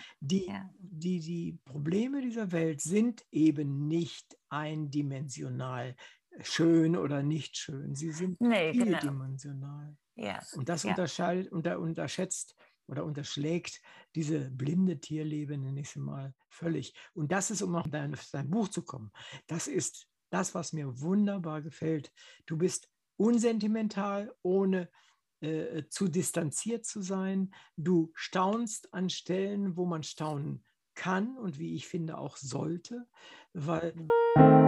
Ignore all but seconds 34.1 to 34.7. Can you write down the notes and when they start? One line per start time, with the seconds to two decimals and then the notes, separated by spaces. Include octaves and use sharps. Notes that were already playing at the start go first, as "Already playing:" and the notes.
Already playing: A#4
34.36 D#3 A3 C4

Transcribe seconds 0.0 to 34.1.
Die, ja. die, die Probleme dieser Welt sind eben nicht eindimensional schön oder nicht schön. Sie sind nee, genau. vieldimensional. Genau. Ja. Und das ja. unterscheidet, unter, unterschätzt oder unterschlägt diese blinde Tierlebe, nenne ich sie mal, völlig. Und das ist, um auf dein, dein Buch zu kommen, das ist das, was mir wunderbar gefällt. Du bist unsentimental, ohne äh, zu distanziert zu sein. Du staunst an Stellen, wo man staunen kann und wie ich finde auch sollte, weil mhm.